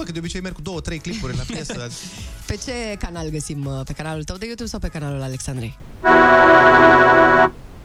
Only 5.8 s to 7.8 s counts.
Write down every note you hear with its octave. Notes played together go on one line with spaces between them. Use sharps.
E2 C3 E4 F#4